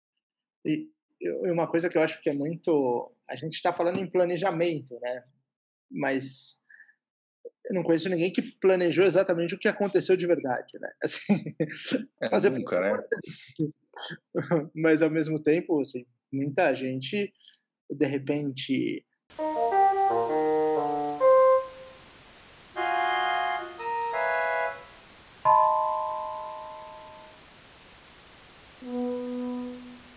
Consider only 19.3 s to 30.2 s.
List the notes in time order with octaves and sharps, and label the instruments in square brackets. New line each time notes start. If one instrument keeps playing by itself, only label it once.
[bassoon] D#4
A#3
G4
G4
A#2
D#3
D3
C5
[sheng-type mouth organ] F4 F#4 D#5 F5 G#5 G6
A#4 A#5 D#6 E6
B4 C#5 E5 F5 G#5
[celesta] D#5 A5 B5 C6
[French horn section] B3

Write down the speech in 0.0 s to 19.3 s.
E uma coisa que eu acho que é muito. A gente está falando em planejamento, né? Mas eu não conheço ninguém que planejou exatamente o que aconteceu de verdade, né? Assim, é, fazer nunca, né? Mas ao mesmo tempo, assim, muita gente de repente